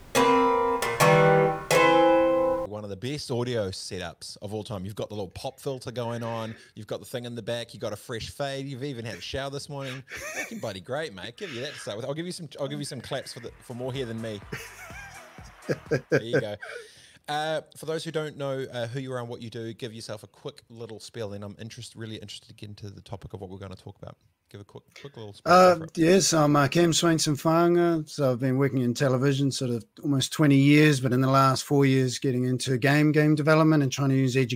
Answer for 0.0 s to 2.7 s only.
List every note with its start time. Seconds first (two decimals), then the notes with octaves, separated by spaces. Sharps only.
0.15 A#3 C4 B4
0.82 A#2
1.00 D#3 E3 G3
1.71 E3 C4 C5